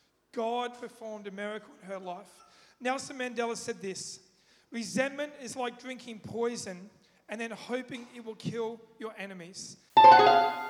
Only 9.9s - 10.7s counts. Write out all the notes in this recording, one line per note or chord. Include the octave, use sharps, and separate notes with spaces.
A5
C5
F#5
G#4
F5